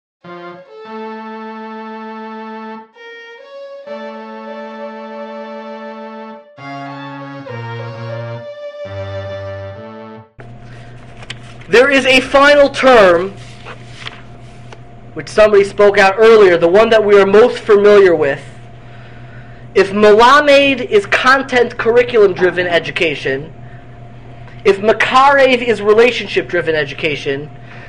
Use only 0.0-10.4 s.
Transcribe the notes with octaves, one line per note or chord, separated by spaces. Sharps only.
F3 C#5
A4
A3
A#4
C#5
A3 D5
C#5
D5
D5
C#3 F5
A5
C#5
A#2 A#4
C#5
A#2
D5
G2
G2
A2